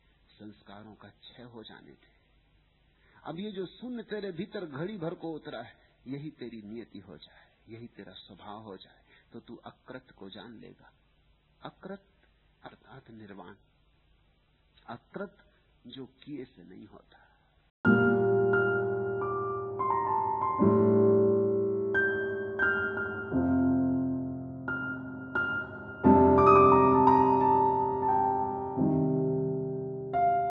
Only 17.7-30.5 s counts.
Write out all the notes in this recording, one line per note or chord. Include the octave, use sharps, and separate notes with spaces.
A#2 G3 A#3 F6
F6
D6
C6
A#5
A5
C6
A2 G3 D4
G6
G6
F6
F6
F2 C3 F3
F6
F6
F2 C3 G3 D4 A5
D6
D#6
D6
A#5
A5
A#5
A5
A5
G5
C3 D#3 G3
F5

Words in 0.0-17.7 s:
संस्कारों का क्षय हो जाने दे। अब ये जो शून्य तेरे भीतर घड़ी भर को उतरा है, यही तेरी नियति हो जाए, यही तेरा स्वभाव हो जाए तो तू अकृत को जान लेगा। अकृत अर्थात निर्वाण। अकृत जो किए से नहीं होता।